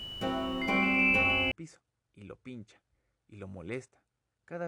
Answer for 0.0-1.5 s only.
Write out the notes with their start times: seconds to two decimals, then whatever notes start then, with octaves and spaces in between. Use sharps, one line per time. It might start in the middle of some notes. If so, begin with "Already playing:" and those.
Already playing: F#7
0.21 F#3 C4 E4
0.62 C7
0.68 G3 C4 F#4 C5 D7
0.83 E7
0.95 D7
0.99 E7
1.14 F#2 F#3 C4 F#4 F#7
1.30 F#7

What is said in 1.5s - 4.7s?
piso y lo pincha y lo molesta cada